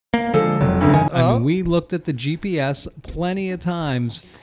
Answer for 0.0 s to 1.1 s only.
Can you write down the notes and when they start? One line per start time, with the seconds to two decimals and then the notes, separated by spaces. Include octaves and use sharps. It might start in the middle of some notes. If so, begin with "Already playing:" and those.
0.14 A#3
0.34 D3 F3 G#3 A4
0.61 F1 F#3
0.81 D2 G2 C#3
0.94 D#3 G#5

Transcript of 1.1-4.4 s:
I Oh? mean, we looked at the GPS plenty of times,